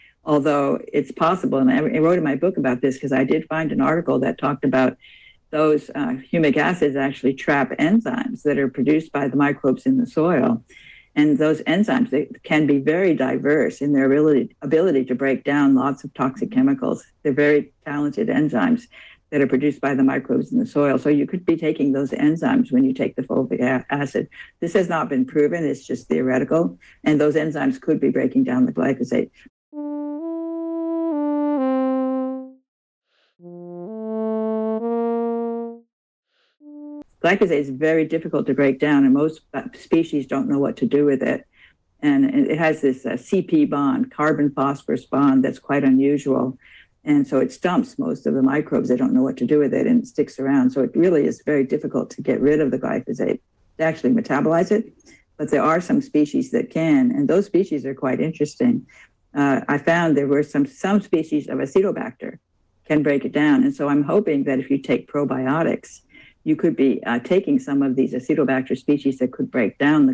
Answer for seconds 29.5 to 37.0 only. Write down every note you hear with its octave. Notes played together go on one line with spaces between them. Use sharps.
D4
E4
D4
C4
F3
A3
A#3
D4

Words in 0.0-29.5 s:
although it's possible, and I wrote in my book about this because I did find an article that talked about those uh, humic acids actually trap enzymes that are produced by the microbes in the soil. And those enzymes they can be very diverse in their ability, ability to break down lots of toxic chemicals. They're very talented enzymes that are produced by the microbes in the soil. So you could be taking those enzymes when you take the fulvic a- acid. This has not been proven, it's just theoretical. And those enzymes could be breaking down the glyphosate.